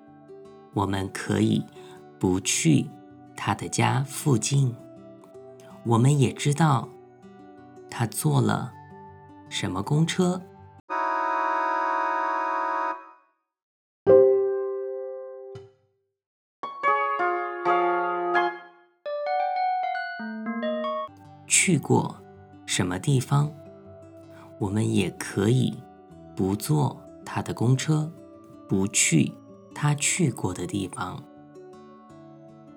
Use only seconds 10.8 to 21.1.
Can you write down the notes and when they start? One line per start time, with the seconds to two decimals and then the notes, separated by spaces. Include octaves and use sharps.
10.90 D#4 E4 F#4 C#5 D#6
14.07 G4 C5
16.63 C#6
16.83 G#4 C#5
17.19 F4
17.65 F3 G#4 C#5 F5
18.34 F5 G#5 C6 C#6
19.06 D5
19.26 F#5
19.40 G5
19.56 F#5
19.83 F5
19.95 F#6
20.19 A3
20.46 A#3
20.63 D#5
20.84 C#6